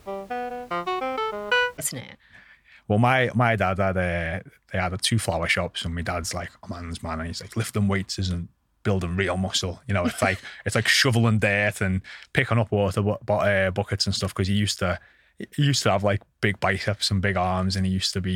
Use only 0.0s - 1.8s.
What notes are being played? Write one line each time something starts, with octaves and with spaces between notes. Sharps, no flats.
G3
B3
B3
F3
F#4
C4
A4
G#3
B4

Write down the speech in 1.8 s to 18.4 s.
isn't it? Well, my my dad had a they had a two flower shops, and my dad's like a man's man, and he's like lifting weights isn't building real muscle. You know, it's like it's like shoveling dirt and picking up water uh, buckets and stuff because he used to he used to have like big biceps and big arms, and he used to be